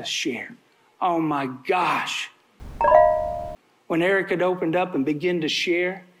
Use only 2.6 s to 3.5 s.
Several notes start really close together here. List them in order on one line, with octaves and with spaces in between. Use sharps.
A#5 D5 B5 D#5 F5